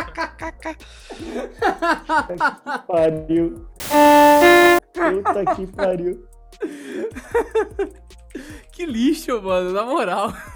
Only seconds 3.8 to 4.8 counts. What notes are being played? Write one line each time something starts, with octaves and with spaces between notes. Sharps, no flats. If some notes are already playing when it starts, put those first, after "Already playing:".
D4
F4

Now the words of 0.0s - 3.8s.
Nossa, que pariu.